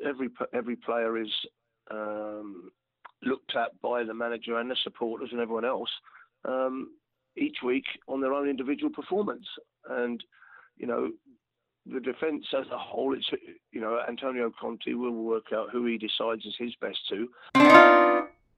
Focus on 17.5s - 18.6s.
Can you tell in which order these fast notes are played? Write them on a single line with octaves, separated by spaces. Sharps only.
C4 D4 B3 D#4 F4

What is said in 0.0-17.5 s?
Every every player is um, looked at by the manager and the supporters and everyone else um, each week on their own individual performance. And you know, the defence as a whole, it's you know Antonio Conte will work out who he decides is his best two.